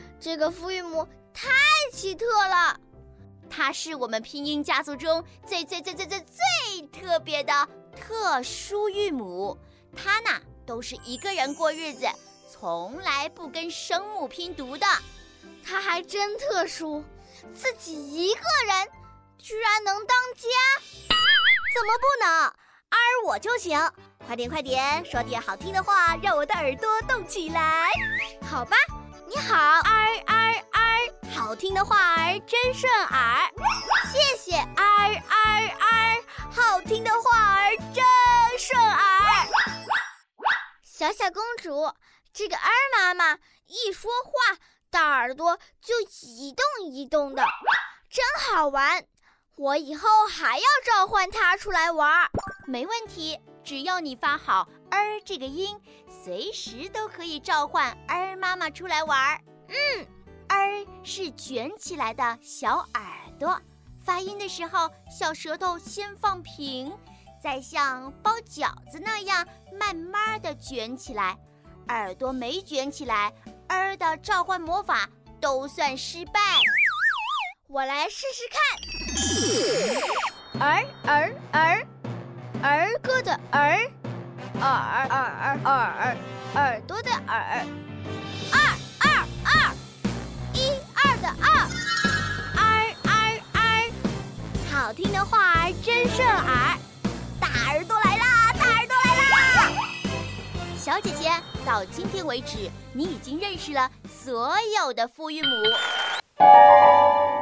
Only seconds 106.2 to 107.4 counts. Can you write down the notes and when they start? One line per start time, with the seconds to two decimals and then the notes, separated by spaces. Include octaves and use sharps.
106.40 D5 F#5 G#5
106.54 G#5 A#5
106.68 A#5 C6
106.82 A5 B5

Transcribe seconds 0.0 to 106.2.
这个复韵母太奇特了。它是我们拼音家族中最最最最最最特别的特殊韵母。它呢，都是一个人过日子，从来不跟声母拼读的。它还真特殊，自己一个人。居然能当家？怎么不能？儿我就行。快点快点，说点好听的话，让我的耳朵动起来。好吧，你好，儿儿儿，好听的话儿真顺耳。谢谢，儿儿儿，好听的话儿真顺耳。小小公主，这个儿妈妈一说话，大耳朵就一动一动的，真好玩。我以后还要召唤它出来玩儿，没问题。只要你发好“儿”这个音，随时都可以召唤儿妈妈出来玩儿。嗯，儿是卷起来的小耳朵，发音的时候，小舌头先放平，再像包饺子那样慢慢的卷起来。耳朵没卷起来，儿的召唤魔法都算失败。我来试试看，儿儿儿，儿儿歌的儿，耳耳耳耳朵的耳，二二二，一二的二，儿儿的话儿真顺耳。大耳朵来啦！大耳朵来啦！小姐姐，到今天为止，你已经认识了所有的富裕母。